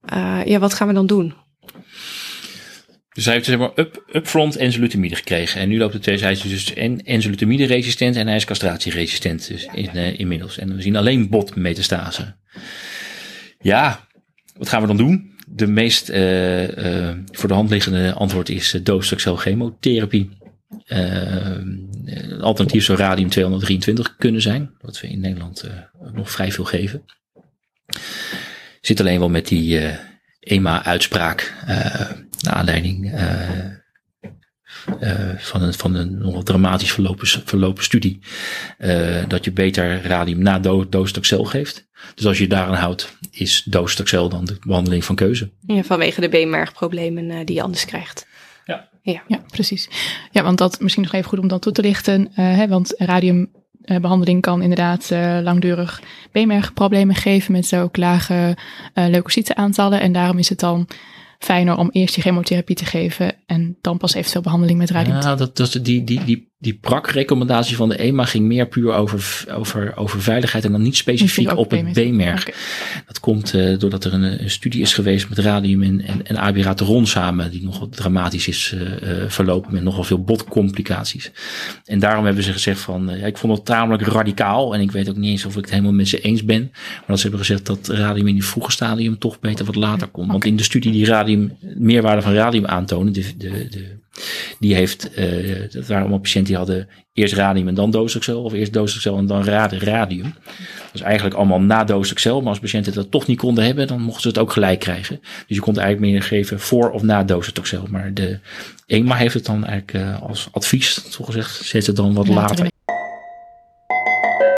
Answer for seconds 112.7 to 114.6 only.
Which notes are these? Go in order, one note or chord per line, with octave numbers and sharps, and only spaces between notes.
F5
F#5
F#5
F5
C#5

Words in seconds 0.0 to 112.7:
Uh, ja, wat gaan we dan doen? Dus hij heeft zeg maar up, upfront enzalutamide gekregen. En nu loopt het twee. Hij is dus en enzalutamide resistent en hij is castratieresistent dus in, uh, inmiddels. En we zien alleen botmetastase. Ja, wat gaan we dan doen? De meest uh, uh, voor de hand liggende antwoord is uh, chemotherapie. Alternatief zou radium 223 kunnen zijn, wat we in Nederland nog vrij veel geven. Zit alleen wel met die EMA-uitspraak, naar aanleiding van een, van een nogal dramatisch verlopen, verlopen studie, dat je beter radium na do doostaxel geeft. Dus als je daaraan houdt, is doostaxel dan de behandeling van keuze. Ja, vanwege de beenmergproblemen die je anders krijgt. Ja. ja, precies. Ja, want dat misschien nog even goed om dan toe te lichten. Uh, hè, want radiumbehandeling kan inderdaad uh, langdurig beenmergproblemen geven met ook lage uh, leukocyteaantallen. En daarom is het dan fijner om eerst die chemotherapie te geven en dan pas eventueel behandeling met radium. Ja, dat, dat, die, die, die, die PRAC-recommendatie van de EMA ging meer puur over, over, over veiligheid en dan niet specifiek op het B-merk. Dat komt uh, doordat er een, een, studie is geweest met radium en, en, en abiraterol samen, die nogal dramatisch is uh, verlopen met nogal veel botcomplicaties. En daarom hebben ze gezegd van, ja, ik vond het tamelijk radicaal en ik weet ook niet eens of ik het helemaal met ze eens ben, maar dat ze hebben gezegd dat radium in die vroege stadium toch beter wat later komt. Okay. Want in de studie die radium, meerwaarde van radium aantonen, de, de, de die heeft, uh, dat waren allemaal patiënten die hadden eerst radium en dan docetaxel, of eerst docetaxel en dan radium. Dat is eigenlijk allemaal na docetaxel, maar als patiënten dat toch niet konden hebben, dan mochten ze het ook gelijk krijgen. Dus je kon eigenlijk meer geven voor of na docetaxel. Maar de EMA heeft het dan eigenlijk uh, als advies, zo gezegd, zet het dan wat later